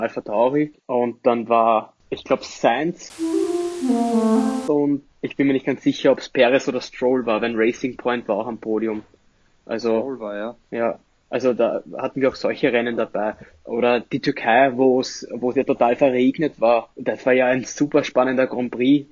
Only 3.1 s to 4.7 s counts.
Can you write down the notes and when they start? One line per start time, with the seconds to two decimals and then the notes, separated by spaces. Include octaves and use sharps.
3.19 E4
3.33 G4
3.42 F4
3.81 C4
3.89 A#3
4.12 A3
4.36 C4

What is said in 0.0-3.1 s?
Alpha Tauri. Und dann war, ich glaube, Sainz